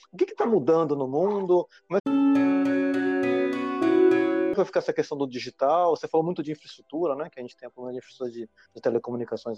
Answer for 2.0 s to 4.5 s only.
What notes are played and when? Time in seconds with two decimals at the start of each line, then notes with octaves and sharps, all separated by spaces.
2.06 C#4 A4
2.35 F#3
2.65 F#3
2.94 F#3
3.23 B3
3.53 F#4
3.82 F#3 E4
4.11 F#3